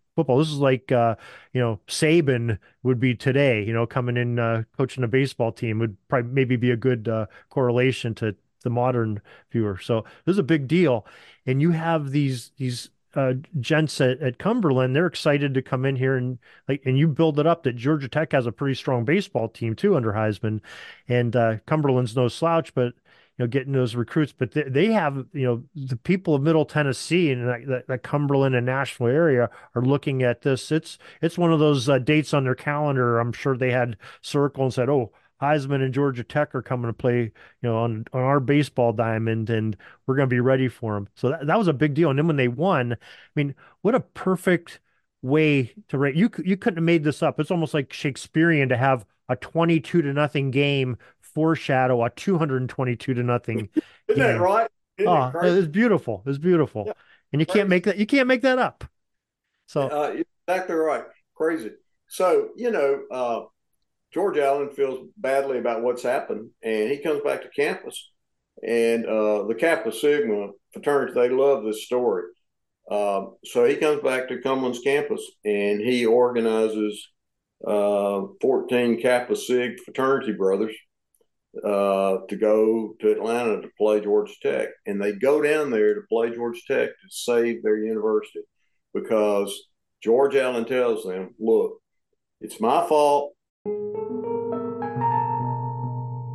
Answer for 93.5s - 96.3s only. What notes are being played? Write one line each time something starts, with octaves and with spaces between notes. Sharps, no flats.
G#3 G#4
A4
B3
A#4
B3 E5
G#5
B2
A#5
A5
B2
B2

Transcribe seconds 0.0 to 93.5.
football. This is like uh, you know Saban would be today. You know, coming in uh, coaching a baseball team would probably maybe be a good uh, correlation to the modern viewer. So this is a big deal, and you have these these uh, gents at, at Cumberland, they're excited to come in here and like, and you build it up that Georgia Tech has a pretty strong baseball team too under Heisman, and uh, Cumberland's no slouch, but know getting those recruits. But they, they have you know the people of Middle Tennessee and that, Cumberland and Nashville area are looking at this. It's it's one of those uh, dates on their calendar. I'm sure they had circle and said, oh Heisman and Georgia Tech are coming to play, you know, on on our baseball diamond, and we're going to be ready for them. So that, that was a big deal. And then when they won, I mean, what a perfect way to rate. You you couldn't have made this up. It's almost like Shakespearean to have a twenty-two to nothing game foreshadow a two hundred and twenty-two to nothing. Isn't game. that right? Isn't oh, it it's beautiful. It's beautiful, yeah. and you Crazy. can't make that. You can't make that up. So uh, exactly right. Crazy. So you know. Uh, George Allen feels badly about what's happened, and he comes back to campus. And uh, the Kappa Sigma fraternity, they love this story. Uh, so he comes back to Cumberland's campus and he organizes uh, 14 Kappa Sig fraternity brothers uh, to go to Atlanta to play Georgia Tech. And they go down there to play Georgia Tech to save their university because George Allen tells them, look, it's my fault.